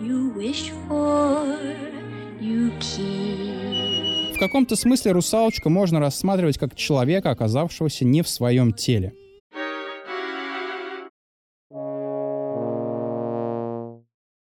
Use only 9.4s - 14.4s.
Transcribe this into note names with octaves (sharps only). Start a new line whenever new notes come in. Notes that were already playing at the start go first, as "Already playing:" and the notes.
D#4 G4 A#4 C#5
C#4 E4 F#4 G4 F5 F#5
C#3 D#5
A#2